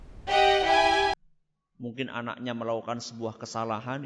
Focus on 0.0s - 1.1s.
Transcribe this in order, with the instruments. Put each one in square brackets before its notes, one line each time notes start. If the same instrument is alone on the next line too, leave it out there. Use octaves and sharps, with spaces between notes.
[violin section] G4 D#5 F#5
E4 G4 G#5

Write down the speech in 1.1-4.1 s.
Mungkin anaknya melakukan sebuah kesalahan,